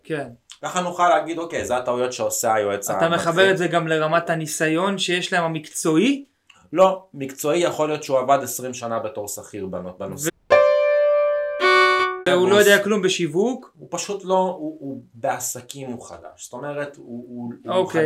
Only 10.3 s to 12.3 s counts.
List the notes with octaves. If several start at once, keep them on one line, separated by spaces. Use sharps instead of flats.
C5 D5
F#4 D6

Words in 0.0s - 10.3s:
כן. ככה נוכל להגיד אוקיי זה הטעויות שעושה היועץ אתה מחבר את זה גם לרמת הניסיון שיש להם המקצועי, לא, מקצועי יכול להיות שהוא עבד 20 שנה בתור שכיר בנ- בנושא.